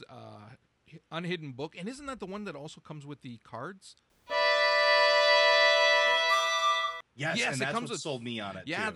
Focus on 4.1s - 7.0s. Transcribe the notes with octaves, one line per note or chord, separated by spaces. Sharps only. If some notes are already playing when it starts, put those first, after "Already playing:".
B4 D5 E5
D6